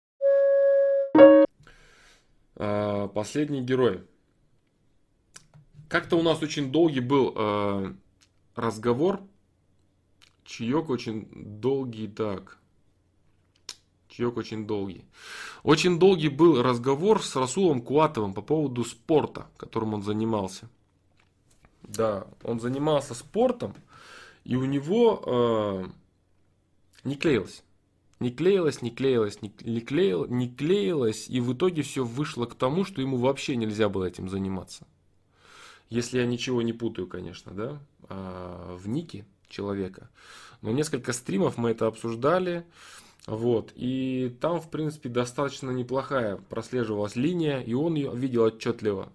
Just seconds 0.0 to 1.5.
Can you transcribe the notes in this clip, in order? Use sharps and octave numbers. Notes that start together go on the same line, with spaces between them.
C#5
D#4 C#5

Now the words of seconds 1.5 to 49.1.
А, последний герой. Как-то у нас очень долгий был а, разговор. Чаек очень долгий, так. Чаек очень долгий. Очень долгий был разговор с Расулом Куатовым по поводу спорта, которым он занимался. Да, он занимался спортом. И у него э, не клеилось. Не клеилось, не клеилось, не, не, клеил, не клеилось, и в итоге все вышло к тому, что ему вообще нельзя было этим заниматься. Если я ничего не путаю, конечно, да, а, в нике человека. Но несколько стримов мы это обсуждали. Вот, и там, в принципе, достаточно неплохая прослеживалась линия, и он ее видел отчетливо.